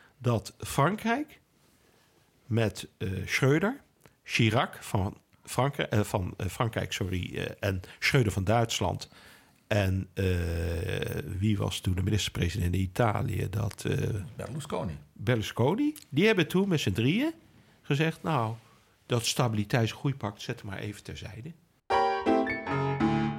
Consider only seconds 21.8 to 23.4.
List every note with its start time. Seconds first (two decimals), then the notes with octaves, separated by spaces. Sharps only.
21.90 G4 A#4 C#5 G5 B5
22.26 A3 C4 E4 G4
22.47 A6 C#7
22.66 F#2 C#3
23.00 D2 A2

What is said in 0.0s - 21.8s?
dat Frankrijk met eh Schröder, Chirac van, Frankrijk, eh, van eh, Frankrijk sorry, eh, en Schröder van Duitsland en wie was toen de minister-president in Italië? Dat, Berlusconi. Berlusconi. Die hebben toen met z'n drieën gezegd... nou, dat stabiliteits- en groeipact zetten maar even terzijde.